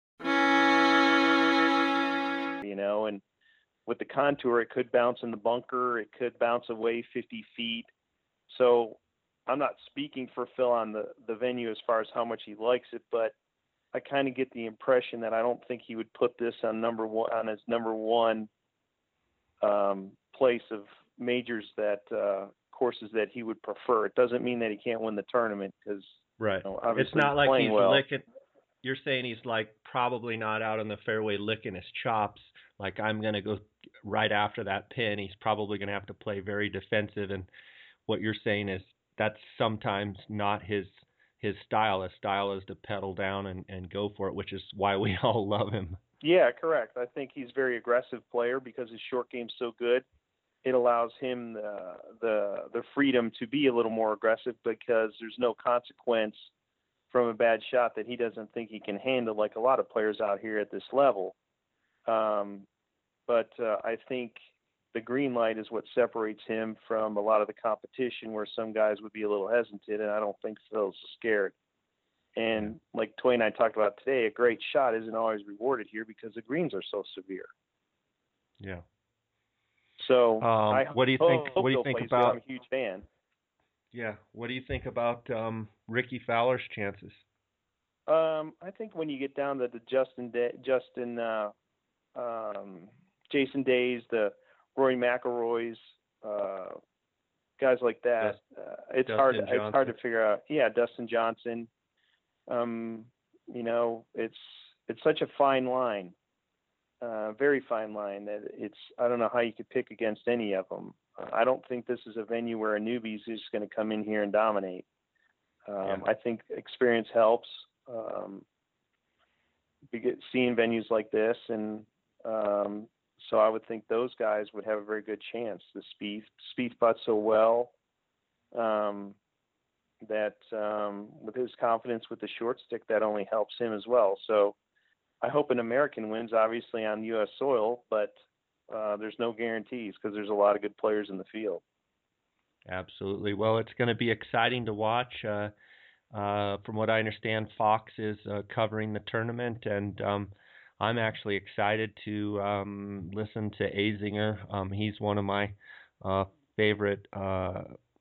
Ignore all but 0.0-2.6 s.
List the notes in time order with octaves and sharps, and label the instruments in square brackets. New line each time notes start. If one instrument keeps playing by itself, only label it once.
[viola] E3 C#4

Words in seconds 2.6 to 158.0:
you know. And with the contour, it could bounce in the bunker, it could bounce away 50 feet. So I'm not speaking for Phil on the the venue as far as how much he likes it, but I kind of get the impression that I don't think he would put this on number one on his number one um, place of majors that uh, courses that he would prefer. It doesn't mean that he can't win the tournament because right. You know, it's not like he's well. licking. You're saying he's like probably not out on the fairway licking his chops. Like I'm going to go right after that pin. He's probably going to have to play very defensive. And what you're saying is that's sometimes not his his style. His style is to pedal down and, and go for it, which is why we all love him. Yeah, correct. I think he's a very aggressive player because his short game's so good. It allows him the the the freedom to be a little more aggressive because there's no consequence from a bad shot that he doesn't think he can handle, like a lot of players out here at this level. Um, but uh, I think the green light is what separates him from a lot of the competition where some guys would be a little hesitant, and I don't think Phil's scared. And like Tway and I talked about today, a great shot isn't always rewarded here because the greens are so severe. Yeah. So, um, I what do you think? What do you think about? I'm a huge fan. Yeah. What do you think about um, Rickie Fowler's chances? Um, I think when you get down to the Justin, Day, Justin, uh, um, Jason Days, the Rory McIlroys, uh, guys like that. Uh, it's Dustin hard. Johnson. It's hard to figure out. Yeah, Dustin Johnson. Um, you know, it's it's such a fine line, uh, very fine line that it's. I don't know how you could pick against any of them. I don't think this is a venue where a newbie is just going to come in here and dominate. Um, Yeah. I think experience helps. Um, get seeing venues like this, and um, so I would think those guys would have a very good chance. The Spieth Spieth putts so well um, that um, with his confidence with the short stick, that only helps him as well. So I hope an American wins, obviously on U.S. soil, but uh, there's no guarantees because there's a lot of good players in the field. Absolutely. Well, it's going to be exciting to watch. Uh, uh, from what I understand, Fox is uh, covering the tournament, and um, I'm actually excited to um, listen to Azinger. Um, he's one of my uh, favorite uh,